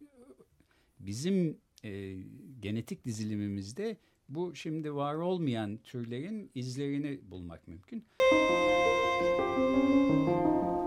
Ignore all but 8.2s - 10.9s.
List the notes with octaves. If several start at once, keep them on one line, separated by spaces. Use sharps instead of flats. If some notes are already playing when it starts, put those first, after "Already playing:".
Already playing: C5
D#4
F3
F4
A#4
F4
F3 C5
G4
C4
C#4
C#4
D#3
F3
D#4
F3